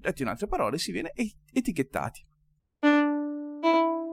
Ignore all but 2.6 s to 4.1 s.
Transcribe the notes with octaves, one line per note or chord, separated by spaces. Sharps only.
D4
E4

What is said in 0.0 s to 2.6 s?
Detto in altre parole, si viene etichettati.